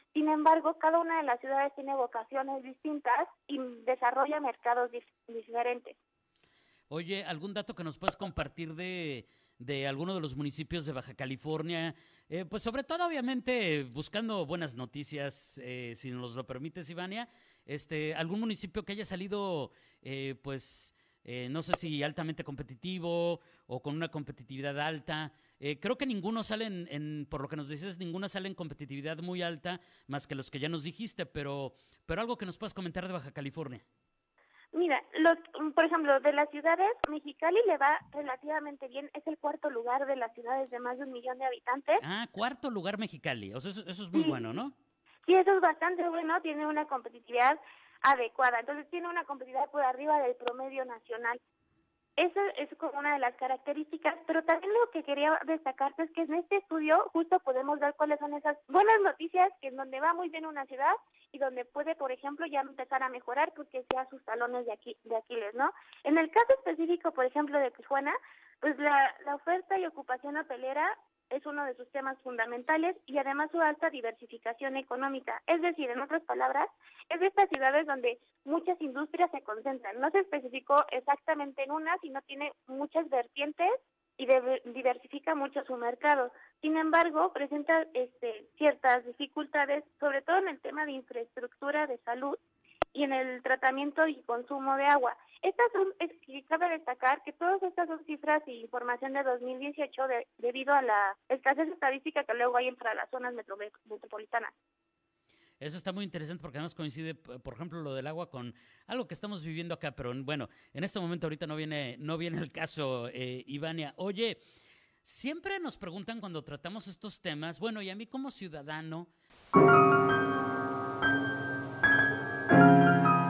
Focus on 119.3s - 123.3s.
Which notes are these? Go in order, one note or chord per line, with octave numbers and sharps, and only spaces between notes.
C3 D#3 G3 C4 F4 C#6
F6
D#6
F6
G6
G6
G#6
G6
G#6
C#3 F3 C4 F4 G#6
F6
G6
G6
F6
D#6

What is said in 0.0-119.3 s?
Sin embargo, cada una de las ciudades tiene vocaciones distintas y desarrolla mercados diferentes. Oye, ¿algún dato que nos puedas compartir de, de alguno de los municipios de Baja California? Eh, pues sobre todo, obviamente, buscando buenas noticias, eh, si nos lo permites, Ivania, este, algún municipio que haya salido, eh, pues, no sé si altamente competitivo o con una competitividad alta. creo que ninguno sale en, por lo que nos dices, ninguno sale en competitividad muy alta, más que los que ya nos dijiste, pero, pero algo que nos puedas comentar de Baja California. Mira, por ejemplo, de las ciudades, Mexicali le va relativamente bien, es el cuarto lugar de las ciudades de más de un millón de habitantes. Ah, cuarto lugar Mexicali, o sea, eso, es muy bueno, ¿no? Sí, eso es bastante bueno, tiene una competitividad adecuada. Entonces tiene una competitividad por arriba del promedio nacional. Eso es como una de las características, pero también lo que quería destacarte es que en este estudio justo podemos ver cuáles son esas buenas noticias que en donde va muy bien una ciudad y donde puede, por ejemplo, ya empezar a mejorar porque sea sus talones de, aquí, de Aquiles, ¿no? En el caso específico, por ejemplo, de Tijuana, pues la, la oferta y ocupación hotelera es uno de sus temas fundamentales y además su alta diversificación económica. Es decir, en otras palabras, es de estas ciudades donde muchas industrias se concentran. No se especificó exactamente en una, sino tiene muchas vertientes y diversifica mucho su mercado. Sin embargo, presenta este, ciertas dificultades, sobre todo en el tema de infraestructura de salud y en el tratamiento y consumo de agua. Estas son, es, cabe destacar que todas estas son cifras y información de 2018 debido a la escasez estadística que luego hay entre las zonas metropolitanas. Eso está muy interesante porque además coincide, por ejemplo, lo del agua con algo que estamos viviendo acá, pero bueno, en este momento ahorita no viene, no viene el caso, eh, Ivania. Oye, siempre nos preguntan cuando tratamos estos temas, bueno, y a mí como ciudadano,